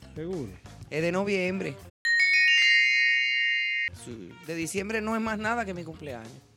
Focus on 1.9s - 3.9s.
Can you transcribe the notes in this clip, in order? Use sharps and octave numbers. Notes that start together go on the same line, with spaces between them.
A#6
C#7
D#7
F7
C7
A#6